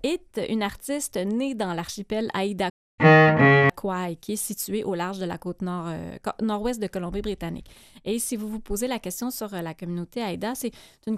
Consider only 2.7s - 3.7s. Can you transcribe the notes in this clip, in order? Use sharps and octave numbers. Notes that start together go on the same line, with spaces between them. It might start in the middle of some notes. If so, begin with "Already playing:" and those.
D#3
C#3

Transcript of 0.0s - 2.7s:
est une artiste née dans l'archipel Aïda